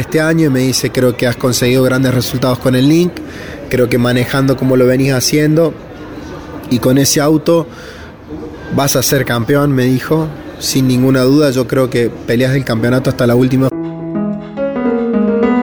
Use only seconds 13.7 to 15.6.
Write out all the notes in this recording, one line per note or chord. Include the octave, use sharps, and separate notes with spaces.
E3
E3
G#3
C#4
B3
A#3
G#3
A#3
B3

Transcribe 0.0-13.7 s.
este año y me dice creo que has conseguido grandes resultados con el Link, creo que manejando como lo venís haciendo y con ese auto vas a ser campeón, me dijo, sin ninguna duda, yo creo que peleas el campeonato hasta la última